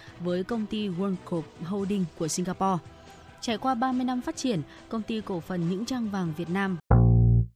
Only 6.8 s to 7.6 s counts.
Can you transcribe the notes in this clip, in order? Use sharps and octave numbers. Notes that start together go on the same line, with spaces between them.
A#1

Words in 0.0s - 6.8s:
với công ty Worldcorp Holding của Singapore. Trải qua 30 năm phát triển, công ty cổ phần Những Trang Vàng Việt Nam